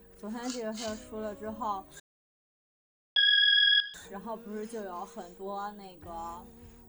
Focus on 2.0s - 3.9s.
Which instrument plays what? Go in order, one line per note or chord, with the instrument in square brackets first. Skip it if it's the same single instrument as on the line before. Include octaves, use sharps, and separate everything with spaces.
[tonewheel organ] G#6